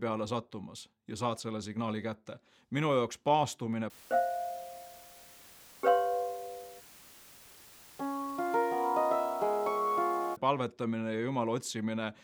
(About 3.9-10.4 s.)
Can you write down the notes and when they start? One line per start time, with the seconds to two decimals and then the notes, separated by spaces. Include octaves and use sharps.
4.11 C5 E5 F5
5.83 G4 B4 C#5 F5 C6
7.99 C#4
8.38 F4
8.54 A#4
8.71 B3
8.96 D#5
9.11 E5
9.41 G#3
9.66 C#6
9.98 F4